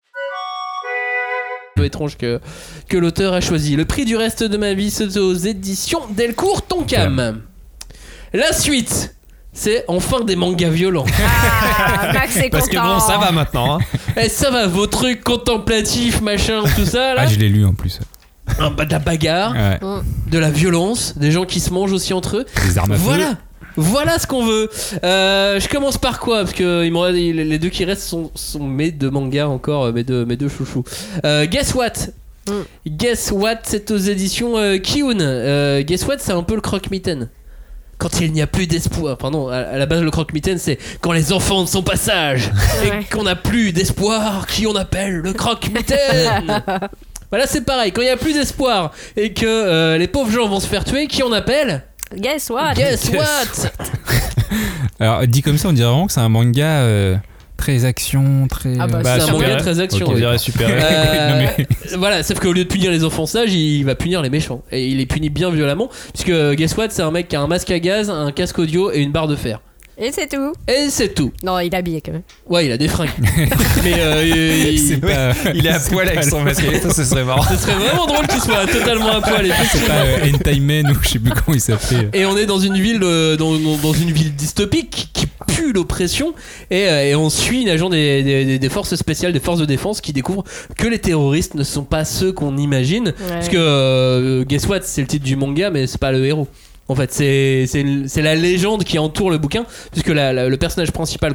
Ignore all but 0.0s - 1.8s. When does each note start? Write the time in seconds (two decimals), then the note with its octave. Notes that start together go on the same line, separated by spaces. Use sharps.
0.15 C#5 B5 F#6
0.31 F#5 C#6 D6
0.82 G#4 B4 F#5